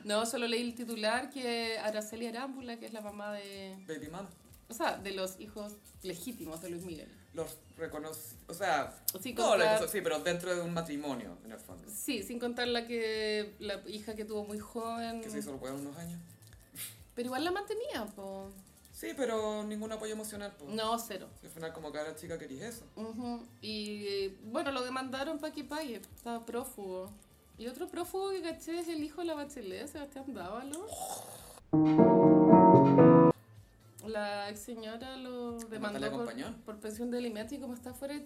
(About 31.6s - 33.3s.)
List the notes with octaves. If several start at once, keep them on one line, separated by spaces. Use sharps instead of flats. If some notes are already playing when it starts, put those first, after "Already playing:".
D#3
F#3 A#3 E4
D#3
F#3 A#3 E4
C#3
E3 B3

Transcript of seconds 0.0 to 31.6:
No, solo leí el titular que Araceli Arámbula, que es la mamá de... Baby mama. O sea, de los hijos legítimos de Luis Miguel. Los reconoce, o sea, Sí, todo lo contar- que- sí, pero dentro de un matrimonio, en el fondo. Sí, sin contar la que la hija que tuvo muy joven. Que se hizo huevo unos años. Pero igual la mantenía, po. Sí, pero ningún apoyo emocional, pues. No, cero. Al final, como cada chica quería eso. Ujú. Y bueno, lo demandaron para que pague. Estaba prófugo. Y otro prófugo que caché es el hijo de la bachelet, Sebastián Dávalo.